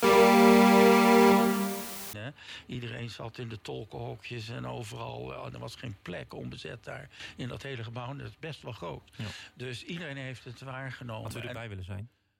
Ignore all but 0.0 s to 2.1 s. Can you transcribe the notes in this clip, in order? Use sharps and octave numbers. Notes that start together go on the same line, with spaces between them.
G3 A#3